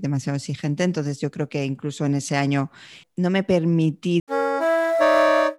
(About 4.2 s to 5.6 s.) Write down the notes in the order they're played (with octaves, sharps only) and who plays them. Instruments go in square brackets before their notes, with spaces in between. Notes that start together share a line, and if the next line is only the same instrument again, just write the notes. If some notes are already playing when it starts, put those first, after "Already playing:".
[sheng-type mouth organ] C#4 [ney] A#4
[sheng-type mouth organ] E4 [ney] E5
[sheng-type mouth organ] D#4 C#5 D5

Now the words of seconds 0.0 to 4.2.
demasiado exigente, entonces yo creo que incluso en ese año no me permití